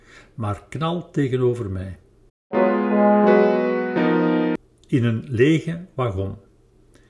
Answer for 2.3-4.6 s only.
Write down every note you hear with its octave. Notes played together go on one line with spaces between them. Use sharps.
F#3 G#3 B3 F4 B4
G#3
F#3 B3 F#4 B4
F3 B3 D#4 A#4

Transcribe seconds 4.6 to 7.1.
in een lege wagon.